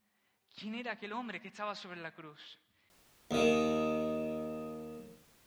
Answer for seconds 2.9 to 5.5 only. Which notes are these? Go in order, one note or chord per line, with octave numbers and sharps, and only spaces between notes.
D#2 D#3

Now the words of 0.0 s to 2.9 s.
¿Quién era aquel hombre que estaba sobre la cruz?